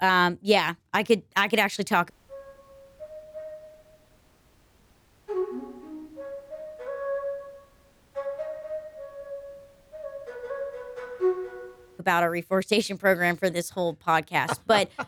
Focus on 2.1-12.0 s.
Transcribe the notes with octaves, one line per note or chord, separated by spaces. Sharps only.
C#5
D#5
D#5
G#4
F#4
B3
C#4
D#4
C#5
D#5
B4
C#5
C#5
D#5
D#5
C#5
D#5
C#5
B4
B4
C#5
B4
B4
F#4
B4